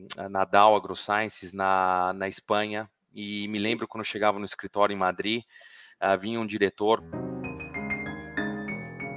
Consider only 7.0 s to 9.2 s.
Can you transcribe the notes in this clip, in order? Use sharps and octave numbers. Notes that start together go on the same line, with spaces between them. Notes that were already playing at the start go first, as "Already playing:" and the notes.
Already playing: E2
C3 F#3 C4 D#4
D#2 D#7
D#7
C#3 G#3 C7
C7
D#2 G#6
C#3 G#3 D#4 A6
E1 C#7
C#3 C#7